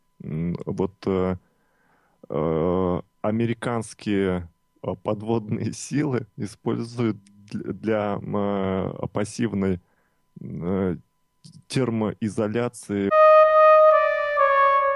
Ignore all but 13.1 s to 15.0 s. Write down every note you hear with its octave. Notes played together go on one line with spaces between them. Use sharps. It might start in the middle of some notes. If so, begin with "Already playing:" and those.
Already playing: D#5
D#5
D5
C#5